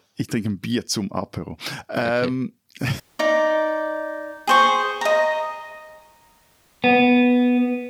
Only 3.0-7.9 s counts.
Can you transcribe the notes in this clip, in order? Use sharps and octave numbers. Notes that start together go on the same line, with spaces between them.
D#4 D5
G#4 C5 C#6
D#5 A#5
B3